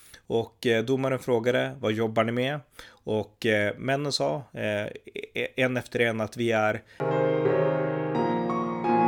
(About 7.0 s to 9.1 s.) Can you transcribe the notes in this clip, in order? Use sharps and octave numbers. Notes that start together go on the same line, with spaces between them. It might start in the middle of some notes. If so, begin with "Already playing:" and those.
Already playing: C3 D#3 G#4 A#4
C5
C3 D#3 C#5
A#2 F3 A#5
C#6
A#2 F3 G#5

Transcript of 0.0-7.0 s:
Och eh, domaren frågade vad jobbar ni med? Och eh, männen sa eh, e-, en efter en att vi är,